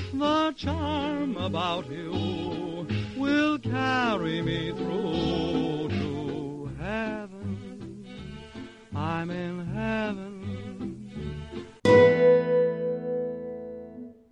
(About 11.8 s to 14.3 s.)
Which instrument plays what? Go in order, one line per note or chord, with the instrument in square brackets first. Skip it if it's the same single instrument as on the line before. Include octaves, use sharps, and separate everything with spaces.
[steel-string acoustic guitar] E2 A3 B3 [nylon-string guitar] B4